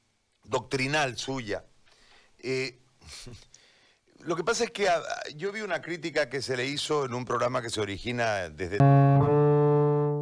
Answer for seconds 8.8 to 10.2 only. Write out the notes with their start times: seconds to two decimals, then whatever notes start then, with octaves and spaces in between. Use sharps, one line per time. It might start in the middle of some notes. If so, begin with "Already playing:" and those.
Already playing: C#3
9.24 D3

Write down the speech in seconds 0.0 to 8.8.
doctrinal suya. Eh, lo que pasa es que ah, yo vi una crítica que se le hizo en un programa que se origina desde